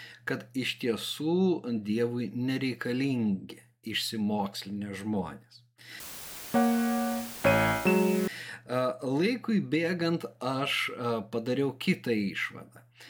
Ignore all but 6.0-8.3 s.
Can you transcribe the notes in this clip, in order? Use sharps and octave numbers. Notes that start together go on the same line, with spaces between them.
A#3 C#5 F#5
A1 C#5 D#7
F#3 G#3 E7